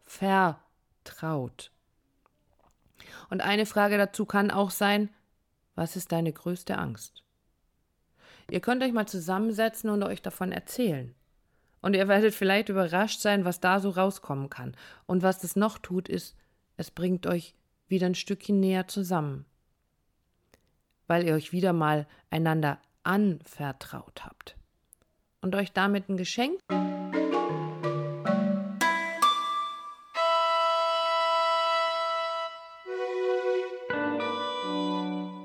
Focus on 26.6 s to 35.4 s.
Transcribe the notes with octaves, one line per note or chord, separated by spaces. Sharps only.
F#3 D4 F#4 D5 G#5
C#4 D#4 A4 D5 D#5
F4 G#4 A#4 F5 G#5 C#6
D#3
D3 F4 A#4 D5 D6
F3 G3 A3 C#5 D5 C#6
E4
D6
E5 B5
F#4 B4
G#2 A#3 D4 B4 D5
B4 D6
F#3 D4